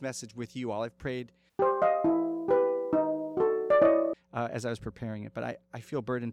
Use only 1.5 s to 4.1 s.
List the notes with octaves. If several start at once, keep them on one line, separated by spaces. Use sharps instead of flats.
G4 C5
D#5 F5
E4
G4 B4
D#4
F#4 A4
D5
E4 C#5 D#5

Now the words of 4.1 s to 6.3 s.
uh, as I was preparing it, but I, I feel burdened